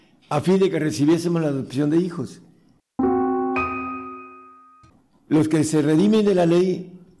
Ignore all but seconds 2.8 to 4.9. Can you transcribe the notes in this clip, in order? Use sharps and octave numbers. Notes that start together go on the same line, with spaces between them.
C4 F#4
D#6 D#7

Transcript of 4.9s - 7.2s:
Los que se redimen de la ley